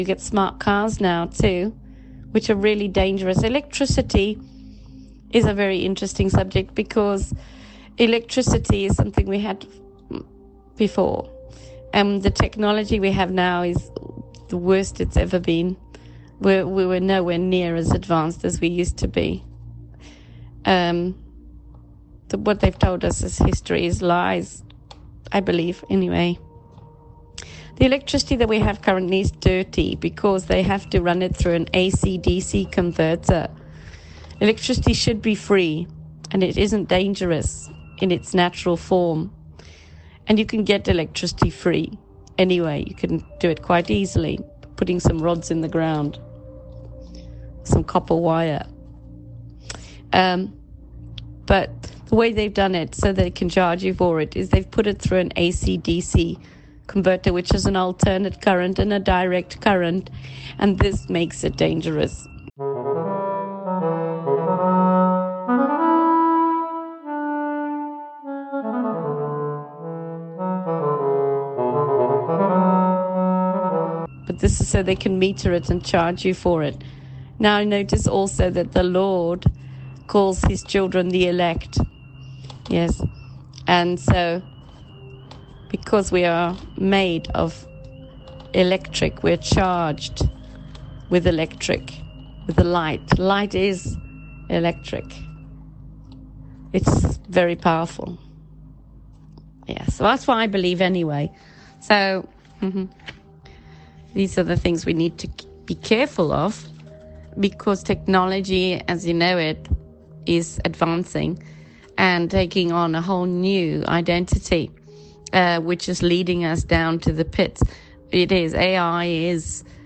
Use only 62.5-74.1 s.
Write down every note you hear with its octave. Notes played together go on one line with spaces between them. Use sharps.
C#3
B2
C#3
E3
G3
F#3
E3
C#3
E3
F#3
F#3
B3
C#4
D4
E4
D4
C#4
C#4
A3
B3
A3
E3
D3
D3
E3
F#3
E3
D3
C#3
B2
D3
C#3
B2
C#3
E3
G3
F#3
F#3
G3
F#3
E3